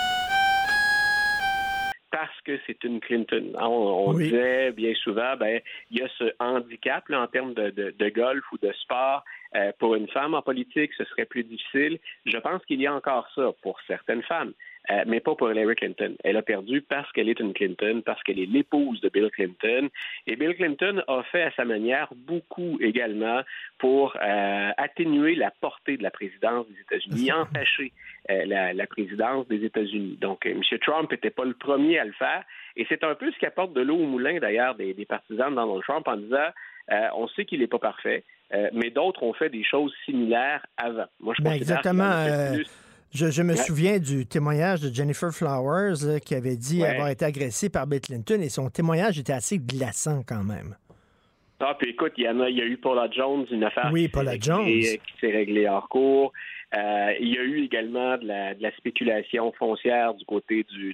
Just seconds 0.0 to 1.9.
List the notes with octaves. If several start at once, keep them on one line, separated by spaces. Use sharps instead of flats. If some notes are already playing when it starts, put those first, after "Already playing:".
Already playing: F#5
G5
G#5
G5